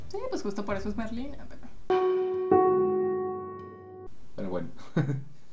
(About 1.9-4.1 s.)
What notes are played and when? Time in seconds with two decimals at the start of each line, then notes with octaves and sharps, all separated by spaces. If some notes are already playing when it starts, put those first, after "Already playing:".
Already playing: F#4
2.51 F#4